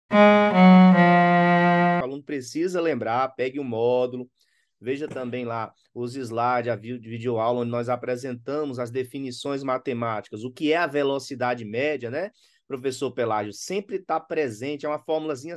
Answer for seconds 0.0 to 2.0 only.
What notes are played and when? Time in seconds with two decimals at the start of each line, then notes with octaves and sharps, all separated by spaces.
0.13 G#3
0.53 F#3
0.95 F3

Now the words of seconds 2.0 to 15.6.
o aluno precisa lembrar, pegue o módulo, Veja também lá os slides, a videoaula, onde nós apresentamos as definições matemáticas, o que é a velocidade média, né? Professor Pelágio, sempre está presente, é uma fórmulazinha